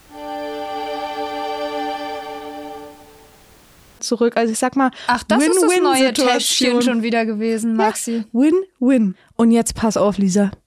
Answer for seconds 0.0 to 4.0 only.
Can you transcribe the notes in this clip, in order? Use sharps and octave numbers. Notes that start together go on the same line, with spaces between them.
D4 A4 D5 G5